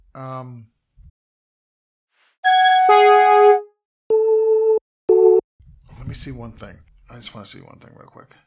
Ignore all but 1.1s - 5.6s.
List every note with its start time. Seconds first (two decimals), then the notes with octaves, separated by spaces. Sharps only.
2.44 F#5 G#6
2.89 G#4
4.10 A4
5.09 F#4 A4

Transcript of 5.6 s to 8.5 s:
let me see one thing. I just want to see one thing real quick.